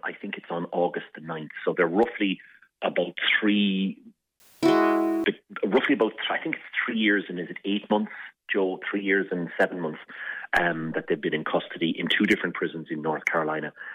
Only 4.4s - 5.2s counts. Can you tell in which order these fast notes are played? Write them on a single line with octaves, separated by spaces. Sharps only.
E4 F#4 G#3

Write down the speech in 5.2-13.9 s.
roughly about, I think it's three years and is it eight months, Joe? Three years and seven months um, that they've been in custody in two different prisons in North Carolina.